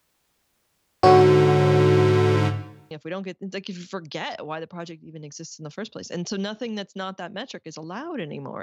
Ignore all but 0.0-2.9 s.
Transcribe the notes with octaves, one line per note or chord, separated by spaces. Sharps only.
G#2 D3 F#4 C#5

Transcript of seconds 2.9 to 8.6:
If we don't get, like, if you forget why the project even exists in the first place, and so nothing that's not that metric is allowed anymore.